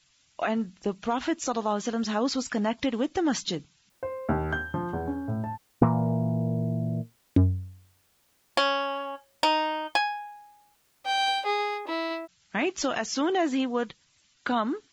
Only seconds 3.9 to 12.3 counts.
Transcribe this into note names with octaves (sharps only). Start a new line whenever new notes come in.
C5
D#2
G6
F3
E2
C#4
A2
A5
A#2 E3 A#3
F#2
C#4
D#4
G#5
G5
G#4
E4